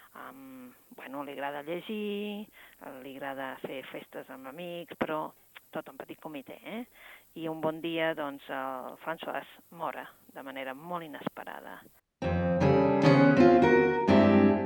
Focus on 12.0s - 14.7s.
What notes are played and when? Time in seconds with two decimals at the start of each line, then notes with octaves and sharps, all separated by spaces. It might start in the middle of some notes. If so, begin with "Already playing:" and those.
12.22 F2 C4
12.60 C#3 G3 G#4 A4
13.03 B3 C#4 G#4 C5 D#5 F#5
13.37 C4 F4
13.62 F#4 A#4
14.08 G2 G#3 C4 D4 E4 G4